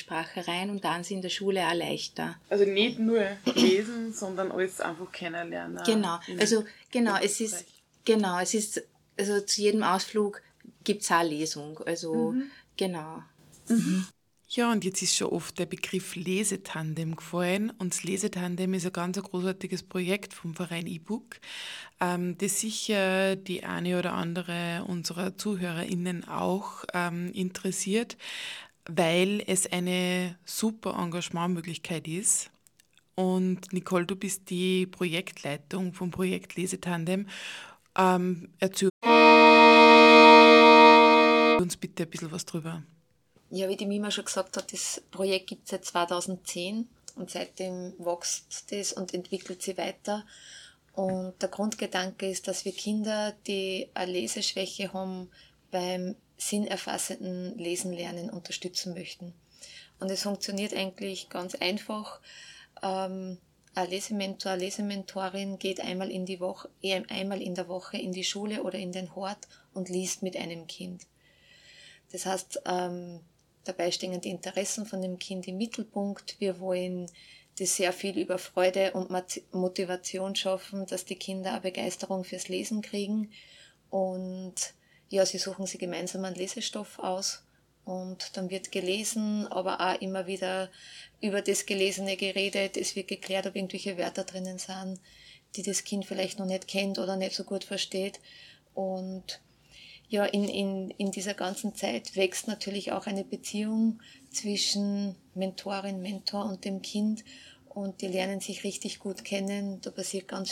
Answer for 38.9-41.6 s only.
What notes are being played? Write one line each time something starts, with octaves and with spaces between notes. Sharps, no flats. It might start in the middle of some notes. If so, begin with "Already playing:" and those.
A#3 D#4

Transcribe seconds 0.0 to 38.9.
Sprache rein und dann sind in der Schule auch leichter. Also nicht nur lesen, sondern alles einfach kennenlernen. Genau, also genau, es ist genau, es ist also zu jedem Ausflug gibt's auch Lesung. Also mhm. genau. Mhm. Ja, und jetzt ist schon oft der Begriff Lesetandem gefallen. Und das Lesetandem ist ein ganz großartiges Projekt vom Verein E-Book, ähm, das sicher die eine oder andere unserer ZuhörerInnen auch ähm, interessiert, weil es eine super Engagementmöglichkeit ist. Und Nicole, du bist die Projektleitung vom Projekt Lesetandem. Ähm, erzähl